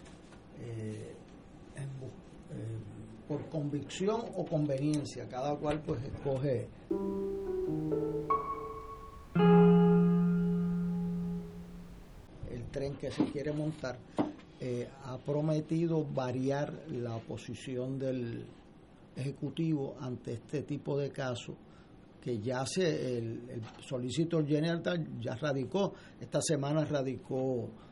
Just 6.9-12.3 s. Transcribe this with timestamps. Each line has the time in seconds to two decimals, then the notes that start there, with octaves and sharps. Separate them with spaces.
6.91 G3
7.46 F#4
7.67 D#3
7.92 A4
8.30 C#6
9.35 F3 G#4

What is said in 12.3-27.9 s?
el tren que se quiere montar, eh, ha prometido variar la posición del Ejecutivo ante este tipo de casos que ya se el, el Solicitor General ya radicó. Esta semana radicó